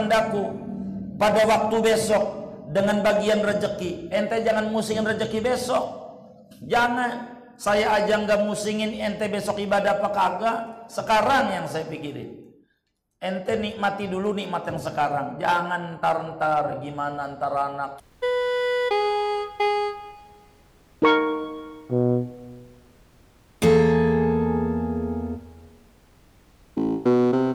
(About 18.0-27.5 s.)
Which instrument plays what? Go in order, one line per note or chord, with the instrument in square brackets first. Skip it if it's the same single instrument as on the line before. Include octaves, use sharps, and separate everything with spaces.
[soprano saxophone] B4
G#4
G#4
[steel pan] D#4 A#4 C#6
[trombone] B2
[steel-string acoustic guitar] E2 A#3 G#4 A4
[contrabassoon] A1
B2
C3